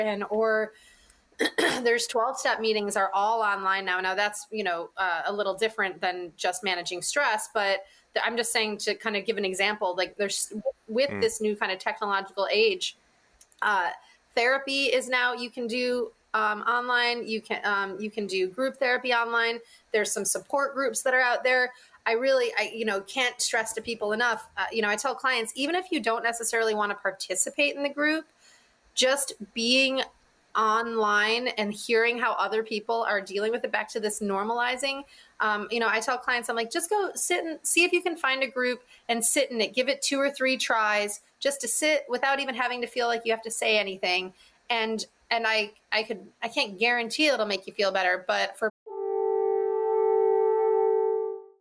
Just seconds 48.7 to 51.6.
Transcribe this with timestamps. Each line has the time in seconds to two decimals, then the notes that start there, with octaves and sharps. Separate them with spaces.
48.89 G4 A4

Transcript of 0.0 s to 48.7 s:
in, or there's 12 step meetings are all online now. Now that's, you know, uh, a little different than just managing stress, but I'm just saying to kind of give an example, like there's with mm. this new kind of technological age, uh, therapy is now you can do um, online. You can um, you can do group therapy online. There's some support groups that are out there. I really, I you know, can't stress to people enough. Uh, you know, I tell clients even if you don't necessarily want to participate in the group, just being online and hearing how other people are dealing with it back to this normalizing um, you know i tell clients i'm like just go sit and see if you can find a group and sit in it. Give it two or three tries just to sit without even having to feel like you have to say anything. And and i i could i can't guarantee it'll make you feel better but for